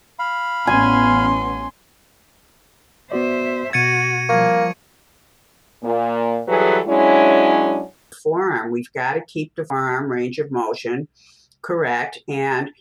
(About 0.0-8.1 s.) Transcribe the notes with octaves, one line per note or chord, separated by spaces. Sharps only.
F5 B5
A1 B3 C#4 G#5 C6
B3 F#4 C5 D5 E5
B2 F#4 G#6 A6 C#7 D#7
F3 G3 A#3 C#6 G#6
A#2 A#3
E3 F#3 G3 G#4 A4 B4
F#3 G#3 C#4 D4 E4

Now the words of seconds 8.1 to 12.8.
forearm. We've got to keep the forearm range of motion correct and